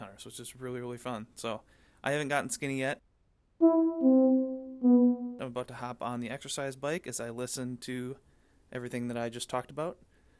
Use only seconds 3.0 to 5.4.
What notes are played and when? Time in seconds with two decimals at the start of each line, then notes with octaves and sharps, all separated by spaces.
3.62 E4
4.02 C4
4.83 B3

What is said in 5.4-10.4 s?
I'm about to hop on the exercise bike as I listen to everything that I just talked about.